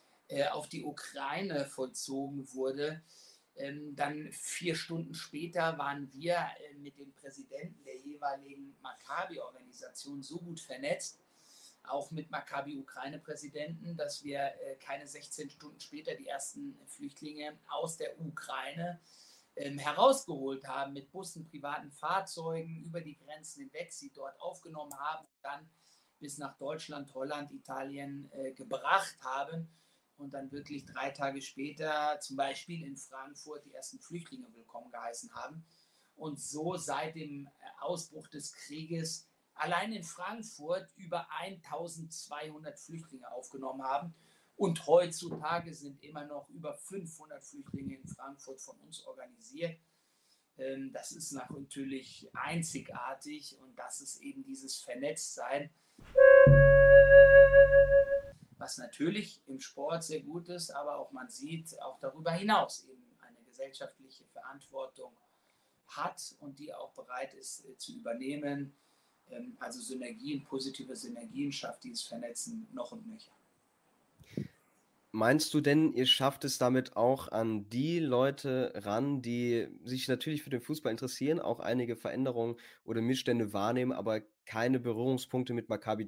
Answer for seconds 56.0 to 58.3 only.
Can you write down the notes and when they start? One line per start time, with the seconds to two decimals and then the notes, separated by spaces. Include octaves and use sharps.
56.15 C5 C#5
56.47 F#1 C#5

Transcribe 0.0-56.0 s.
äh, auf die Ukraine vollzogen wurde, dann vier Stunden später waren wir äh, mit dem Präsidenten der jeweiligen Maccabi-Organisation so gut vernetzt, auch mit Maccabi-Ukraine-Präsidenten, dass wir äh, keine 16 Stunden später die ersten Flüchtlinge aus der Ukraine ähm, herausgeholt haben, mit Bussen, privaten Fahrzeugen über die Grenzen hinweg, sie dort aufgenommen haben, dann bis nach Deutschland, Holland, Italien äh, gebracht haben und dann wirklich drei Tage später zum Beispiel in Frankfurt die ersten Flüchtlinge willkommen geheißen haben. Und so seit dem Ausbruch des Krieges allein in Frankfurt über 1200 Flüchtlinge aufgenommen haben. Und heutzutage sind immer noch über 500 Flüchtlinge in Frankfurt von uns organisiert. Ähm, das ist natürlich einzigartig und das ist eben dieses Vernetztsein